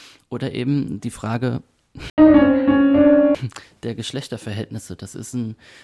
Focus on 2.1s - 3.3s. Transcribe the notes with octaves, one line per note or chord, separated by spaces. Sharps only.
D#4
D4
C#4
C4
C#4
D4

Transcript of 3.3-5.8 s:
der Geschlechterverhältnisse. Das ist ein,